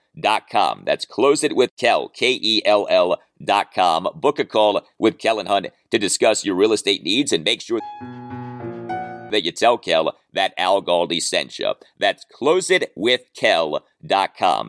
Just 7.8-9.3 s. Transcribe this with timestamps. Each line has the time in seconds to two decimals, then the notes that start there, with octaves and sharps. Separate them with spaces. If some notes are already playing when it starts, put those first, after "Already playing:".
Already playing: G#5
8.01 B2
8.30 B2
8.60 A#2 F3
8.89 A#2 F3 F#5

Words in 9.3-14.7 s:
that you tell Kel that Al Galdi sent you. That's closeitwithkel.com.